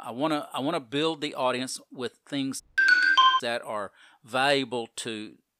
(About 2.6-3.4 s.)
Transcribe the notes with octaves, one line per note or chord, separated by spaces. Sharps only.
G6
F#6
G6
C6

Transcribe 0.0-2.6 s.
I want to I want to build the audience with things